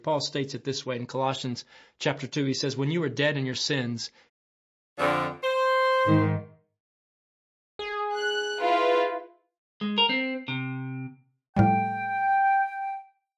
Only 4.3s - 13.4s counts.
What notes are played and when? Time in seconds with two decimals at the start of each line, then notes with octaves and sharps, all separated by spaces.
4.98 F2 D3
5.43 C5
6.04 G#2 D#3
7.79 G#4
8.15 F#6
8.61 E4 F4 B4
9.81 G#3
9.98 A#4
10.09 C4
10.48 C3
11.57 A2 F3 G3 G5